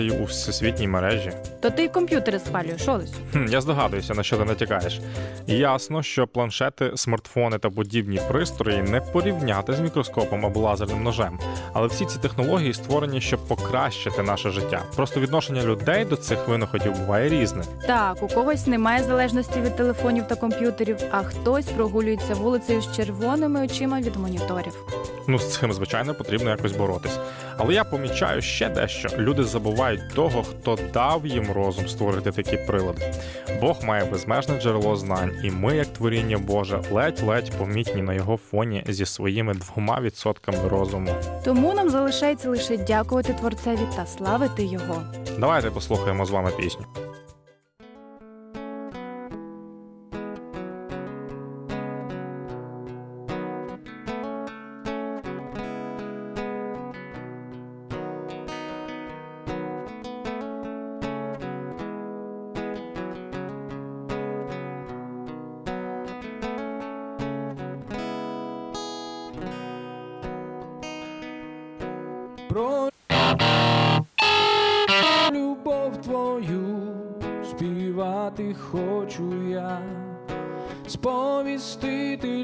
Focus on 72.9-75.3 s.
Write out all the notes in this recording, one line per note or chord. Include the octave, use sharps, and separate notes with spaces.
E2 C3
A#2 D#3
G#4 A5
G3
D#4 E4